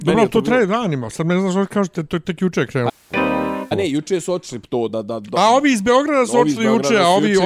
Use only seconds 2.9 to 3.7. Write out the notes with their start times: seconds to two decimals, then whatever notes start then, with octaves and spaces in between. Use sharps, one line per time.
3.14 D#2 G3 C4 D#4 B4 C5 A6 D7